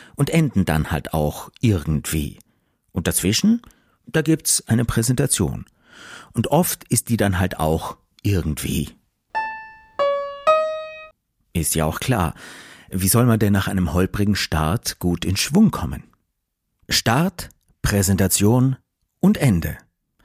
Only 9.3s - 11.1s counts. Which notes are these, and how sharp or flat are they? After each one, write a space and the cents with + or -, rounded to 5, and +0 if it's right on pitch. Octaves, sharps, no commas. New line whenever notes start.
A5 +0
C#5 +30
D#5 +15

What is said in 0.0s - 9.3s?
und enden dann halt auch irgendwie. Und dazwischen, da gibt's eine Präsentation. Und oft ist die dann halt auch irgendwie.